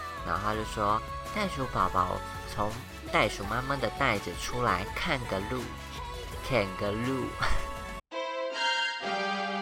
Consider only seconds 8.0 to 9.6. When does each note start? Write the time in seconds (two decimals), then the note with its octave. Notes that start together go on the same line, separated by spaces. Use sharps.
8.12 E4 C5
8.53 A#5 F6 G6 G#6 C7
9.02 G3 G4 G#4 F5 G5